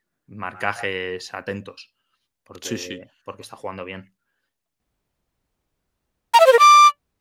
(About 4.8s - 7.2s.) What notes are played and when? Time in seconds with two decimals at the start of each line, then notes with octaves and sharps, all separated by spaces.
6.34 A#5
6.40 E5
6.46 C5
6.53 A#4
6.59 D6